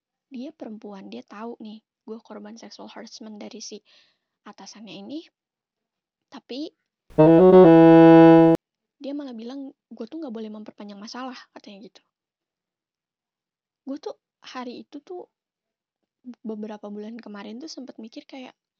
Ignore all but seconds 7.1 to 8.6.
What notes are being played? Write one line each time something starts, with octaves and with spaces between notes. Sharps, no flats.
D#3
E3
F#3
F#3
E3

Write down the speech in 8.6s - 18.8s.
dia malah bilang gue tuh nggak boleh memperpanjang masalah katanya gitu. Gue tuh hari itu tuh beberapa bulan kemarin tuh sempat mikir kayak